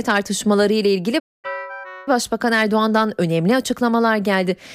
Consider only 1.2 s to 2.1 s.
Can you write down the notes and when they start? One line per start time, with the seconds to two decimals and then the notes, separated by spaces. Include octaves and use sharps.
1.45 G4 C#5 B5 E6
1.70 G5
1.85 F#4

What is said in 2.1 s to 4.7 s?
Başbakan Erdoğan'dan önemli açıklamalar geldi.